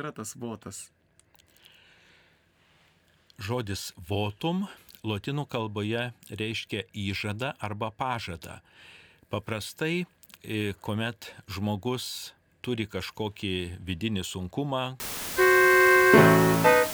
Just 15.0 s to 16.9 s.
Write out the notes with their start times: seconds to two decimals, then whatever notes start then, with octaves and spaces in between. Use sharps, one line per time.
15.38 F#4 C5
16.13 A1 A3
16.64 D#4 B4 D#5 A5